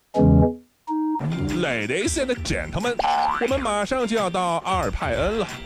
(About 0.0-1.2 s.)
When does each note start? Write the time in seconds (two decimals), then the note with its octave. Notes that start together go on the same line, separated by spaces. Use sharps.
0.15 E2 C#3 E3 G#3 C#4
0.89 D#4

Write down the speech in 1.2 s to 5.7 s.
Ladies and gentlemen，我们马上就要到阿尔派恩了，